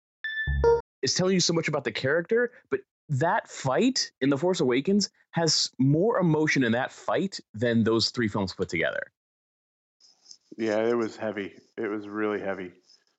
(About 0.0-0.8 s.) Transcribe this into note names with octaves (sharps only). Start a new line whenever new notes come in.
A6
C#2
A#4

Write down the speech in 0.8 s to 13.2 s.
is telling you so much about the character but that fight in the force awakens has more emotion in that fight than those three films put together Yeah, it was heavy. It was really heavy.